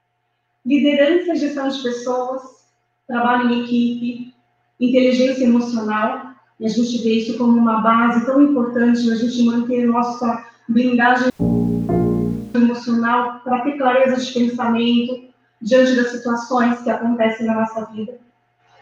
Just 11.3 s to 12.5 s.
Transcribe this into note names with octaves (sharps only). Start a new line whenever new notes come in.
A#1 A#2 G#3
A#1 A#2 G#3 F4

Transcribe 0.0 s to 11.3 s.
Liderança e gestão de pessoas, trabalho em equipe, inteligência emocional, e a gente vê isso como uma base tão importante a gente manter nossa blindagem